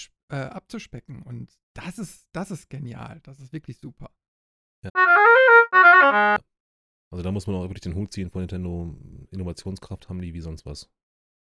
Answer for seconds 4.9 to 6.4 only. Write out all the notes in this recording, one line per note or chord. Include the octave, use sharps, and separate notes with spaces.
F#4
F4
G#4
A#4
C5
A#4
F#4
F4
F#4
C#4
G#3